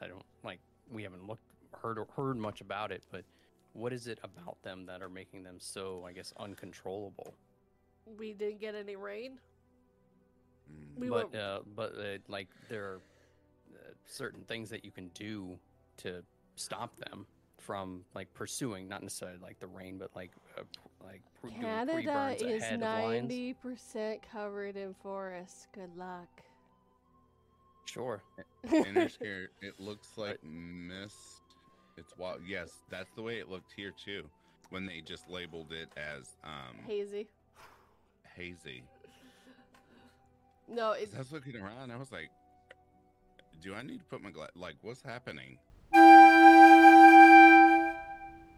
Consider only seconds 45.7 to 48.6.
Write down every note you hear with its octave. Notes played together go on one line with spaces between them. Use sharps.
E4 G5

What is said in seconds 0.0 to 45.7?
I don't like we haven't looked heard or heard much about it, but what is it about them that are making them so I guess uncontrollable? We didn't get any rain. Mm. We but were uh, but uh, like there are uh, certain things that you can do to stop them from like pursuing, not necessarily like the rain, but like uh, like pre- doing Canada is ahead of lines. ninety percent covered in forest. Good luck. Sure. Interscare, it looks like mist. It's wild. Yes, that's the way it looked here too, when they just labeled it as um, Hazy. hazy. No, it's I was looking around. I was like, "Do I need to put my gla- like what's happening?"